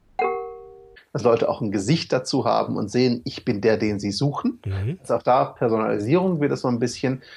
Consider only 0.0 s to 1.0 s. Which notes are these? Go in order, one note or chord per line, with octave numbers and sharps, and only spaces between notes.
G4 A#4 F#5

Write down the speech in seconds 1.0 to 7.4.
dass Leute auch ein Gesicht dazu haben und sehen, ich bin der, den sie suchen. Mhm. Also auch da Personalisierung wird das so ein bisschen.